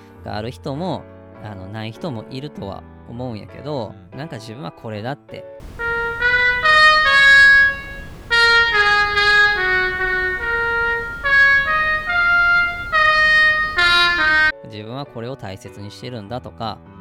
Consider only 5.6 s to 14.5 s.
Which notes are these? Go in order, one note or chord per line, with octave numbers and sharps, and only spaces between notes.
A#4
B4
D#5
C#5
A#4
G#4
G#4
F#4
F#4
A#4
C#5
D#5
F5
D#5
F4
D#4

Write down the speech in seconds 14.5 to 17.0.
自分はこれを大切にしてるんだとか